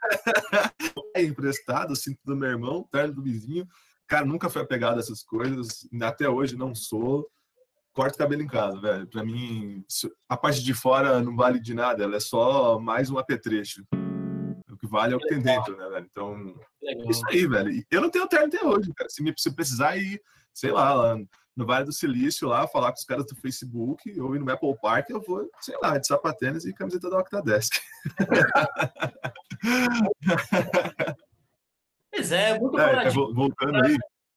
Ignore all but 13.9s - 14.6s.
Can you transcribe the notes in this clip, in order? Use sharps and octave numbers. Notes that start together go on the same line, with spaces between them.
C#2 C#3 F#3 A3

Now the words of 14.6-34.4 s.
O que vale é o que tem dentro, né, velho? Então, Legal. isso aí, velho. Eu não tenho terno até hoje, cara. Se, me, se precisar ir, sei lá, lá no Vale do Silício, lá, falar com os caras do Facebook, ou ir no Apple Park, eu vou, sei lá, de sapatênis e camiseta da Octadesk. Pois é, muito é, Voltando aí.